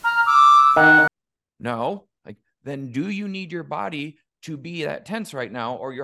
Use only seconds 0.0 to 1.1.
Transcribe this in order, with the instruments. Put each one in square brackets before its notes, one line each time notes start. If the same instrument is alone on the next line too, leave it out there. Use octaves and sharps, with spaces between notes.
[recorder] A#5 [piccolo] F6
[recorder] D6 [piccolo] E6
[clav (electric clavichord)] D#3 [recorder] F#5 [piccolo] F#6